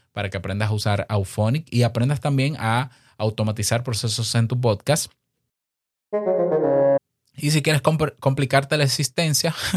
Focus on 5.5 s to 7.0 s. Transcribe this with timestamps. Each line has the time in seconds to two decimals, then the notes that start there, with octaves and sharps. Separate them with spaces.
6.13 G#3
6.26 F#3
6.38 F3
6.51 D#3
6.63 C#3